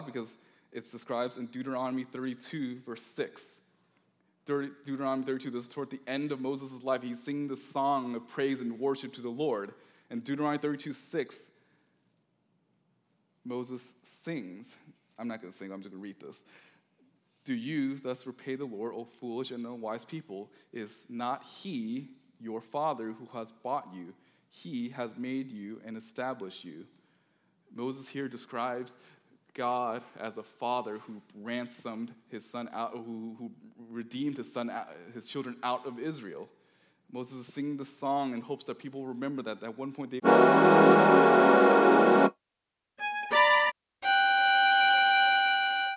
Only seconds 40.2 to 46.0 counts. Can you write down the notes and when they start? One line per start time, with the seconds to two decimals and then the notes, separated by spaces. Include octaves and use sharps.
40.24 E3 G3 G#3 A#3 C#4 F#4
42.99 G#5
43.30 D5 A#5 B5
44.04 G5 F#6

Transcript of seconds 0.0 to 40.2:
Because it describes in Deuteronomy 32, verse 6. Deuteronomy 32, this is toward the end of Moses' life. He's singing the song of praise and worship to the Lord. And Deuteronomy 32, 6, Moses sings. I'm not going to sing, I'm just going to read this. Do you thus repay the Lord, O foolish and unwise people? Is not he your father who has bought you? He has made you and established you. Moses here describes God as a father who ransomed his son out, who, who redeemed his son, his children out of Israel. Moses is singing the song in hopes that people remember that at one point they